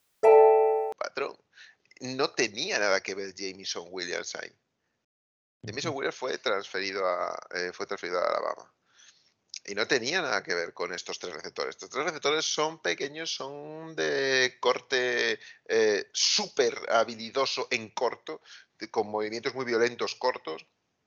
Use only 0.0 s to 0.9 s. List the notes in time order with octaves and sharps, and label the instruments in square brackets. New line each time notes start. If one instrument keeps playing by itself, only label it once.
[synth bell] A4 D5 E5 G5 A5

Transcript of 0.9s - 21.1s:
patrón. No tenía nada que ver Jameson Williams ahí. Jameson Williams fue transferido a, eh, fue transferido a Alabama. Y no tenía nada que ver con estos tres receptores. Estos tres receptores son pequeños, son de corte eh, súper habilidoso en corto, con movimientos muy violentos, cortos,